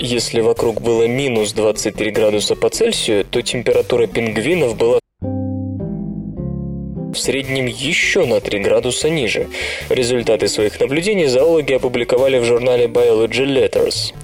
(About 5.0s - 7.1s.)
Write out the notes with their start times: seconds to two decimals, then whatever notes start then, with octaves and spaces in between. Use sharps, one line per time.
5.22 G2 G3 C4
5.80 G#1 G#2 E3 G3
6.37 C#2 C#3 F3
6.96 E3 G3 C4